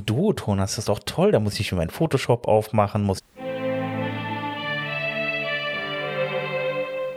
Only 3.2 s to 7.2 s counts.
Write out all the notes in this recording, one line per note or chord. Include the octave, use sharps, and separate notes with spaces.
A2 E3 A3 C4
D4
D3 A3 D5
E5
E5
D5
D3 G3 D5
C5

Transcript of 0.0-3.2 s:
Duoton hast. Das ist doch toll. Da muss ich meinen Photoshop aufmachen, muss